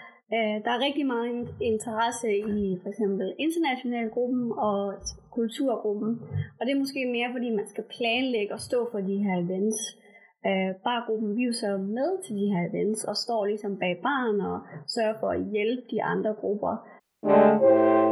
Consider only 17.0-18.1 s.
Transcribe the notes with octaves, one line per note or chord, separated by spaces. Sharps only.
D3 G#3 A3 D4 G4
A2 G4 C5